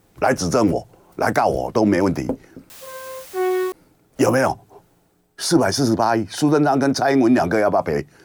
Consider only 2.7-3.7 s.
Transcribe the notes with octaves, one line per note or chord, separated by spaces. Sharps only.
C5
F#4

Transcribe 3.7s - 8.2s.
有没有？四百四十八亿，苏贞昌跟蔡英文两个要不要赔？